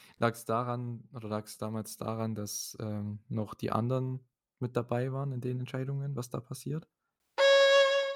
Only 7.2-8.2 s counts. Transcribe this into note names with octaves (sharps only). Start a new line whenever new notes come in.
C#5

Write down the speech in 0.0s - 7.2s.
lag's daran oder lag's damals daran, dass, ähm, noch die anderen mit dabei waren in den Entscheidungen, was da passiert.